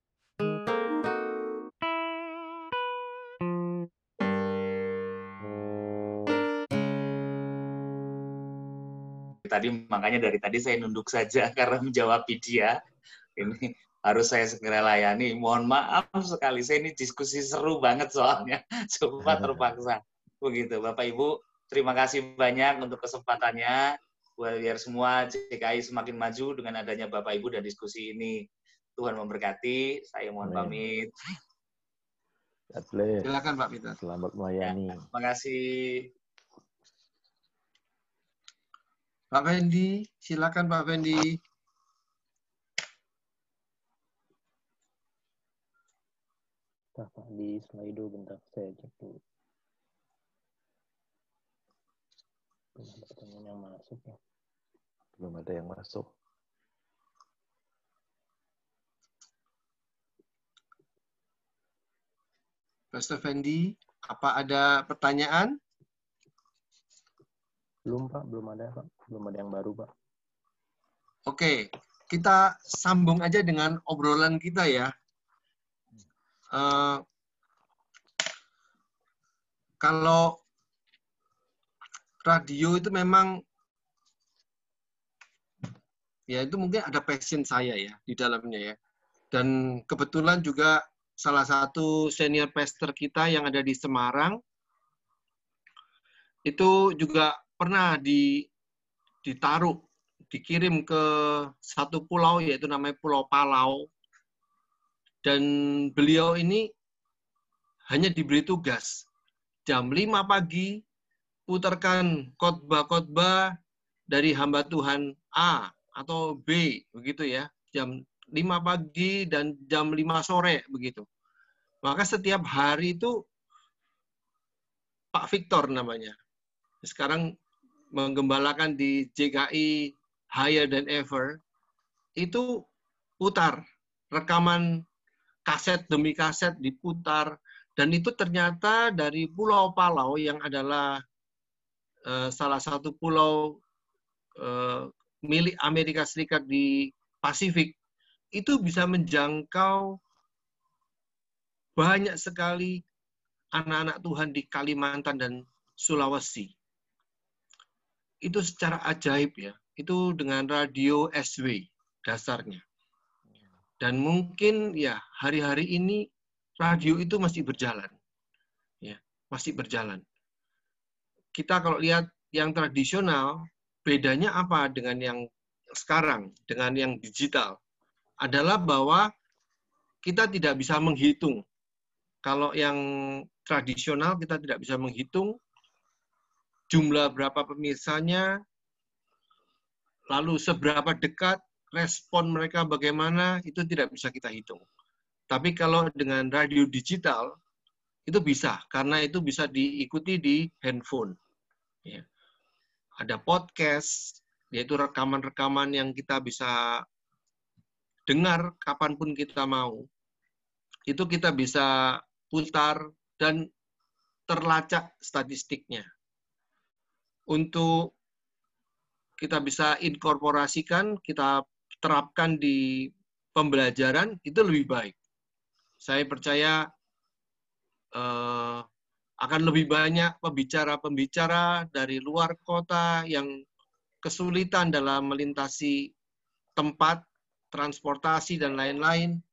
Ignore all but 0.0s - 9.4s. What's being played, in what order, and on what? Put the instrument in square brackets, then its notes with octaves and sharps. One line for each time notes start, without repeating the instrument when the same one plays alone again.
[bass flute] D#3 [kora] G#3
[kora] A#3 C4 A#4 [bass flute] A4
[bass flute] D#4
[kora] D#4 F#4 [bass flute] A4
[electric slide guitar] E4
B4
F3
[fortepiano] G2 [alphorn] A#4
[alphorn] G#2
[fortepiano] D4 A#4
[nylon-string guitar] C#3 G#3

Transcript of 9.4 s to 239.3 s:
tadi, makanya dari tadi saya nunduk saja karena menjawab dia. Ini harus saya segera layani. Mohon maaf sekali, saya ini diskusi seru banget soalnya. Coba terpaksa. Begitu, Bapak Ibu. Terima kasih banyak untuk kesempatannya. Biar semua CKI semakin maju dengan adanya Bapak Ibu dan diskusi ini. Tuhan memberkati. Saya mohon Amin. pamit. Silakan Pak Peter. Selamat melayani. Ya, terima kasih. Pak Fendi, silakan Pak Fendi. Bentar Pak, di Slido bentar saya cek dulu. Belum ada yang masuk ya. Belum ada yang masuk. Pastor Fendi, apa ada pertanyaan? Belum Pak, belum ada Pak. Belum ada yang baru Pak. Oke, kita sambung aja dengan obrolan kita ya. Uh, kalau radio itu memang ya itu mungkin ada passion saya ya di dalamnya ya. Dan kebetulan juga salah satu senior pastor kita yang ada di Semarang itu juga pernah di ditaruh dikirim ke satu pulau yaitu namanya Pulau Palau. Dan beliau ini hanya diberi tugas jam 5 pagi putarkan khotbah-khotbah dari hamba Tuhan A atau B begitu ya jam 5 pagi dan jam 5 sore begitu. Maka setiap hari itu Pak Victor namanya. Sekarang menggembalakan di JKI Higher Than Ever itu putar rekaman kaset demi kaset diputar dan itu ternyata dari Pulau Palau yang adalah uh, salah satu pulau uh, milik Amerika Serikat di Pasifik itu bisa menjangkau banyak sekali anak-anak Tuhan di Kalimantan dan Sulawesi. Itu secara ajaib ya. Itu dengan radio SW dasarnya. Dan mungkin ya hari-hari ini radio itu masih berjalan. Ya, masih berjalan. Kita kalau lihat yang tradisional, bedanya apa dengan yang sekarang, dengan yang digital? Adalah bahwa kita tidak bisa menghitung. Kalau yang tradisional kita tidak bisa menghitung jumlah berapa pemirsanya, lalu seberapa dekat respon mereka bagaimana itu tidak bisa kita hitung. Tapi kalau dengan radio digital itu bisa karena itu bisa diikuti di handphone. Ya. Ada podcast, yaitu rekaman-rekaman yang kita bisa dengar kapan pun kita mau. Itu kita bisa putar dan terlacak statistiknya. Untuk kita bisa inkorporasikan, kita terapkan di pembelajaran itu lebih baik. Saya percaya uh, akan lebih banyak pembicara-pembicara dari luar kota yang kesulitan dalam melintasi tempat, transportasi, dan lain-lain